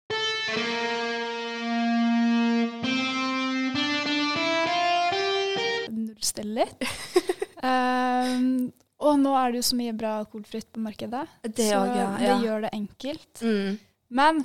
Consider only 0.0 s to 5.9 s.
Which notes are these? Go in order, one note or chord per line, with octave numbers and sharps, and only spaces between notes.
A4
A3
A#3
C4
D4
D4
E4
F4
G4
A#4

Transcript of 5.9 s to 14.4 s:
nullstille litt. um, og nå er det jo så mye bra alkoholfritt på markedet, Det så også, ja, det gjør det enkelt. Mm. Men